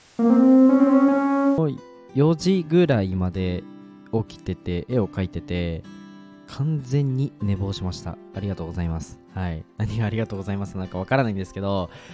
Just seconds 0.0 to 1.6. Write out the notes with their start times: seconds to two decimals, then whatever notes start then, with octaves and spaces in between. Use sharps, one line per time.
0.19 A#3
0.30 C4
0.69 C#4
0.80 C4
0.89 C#4
1.08 C#4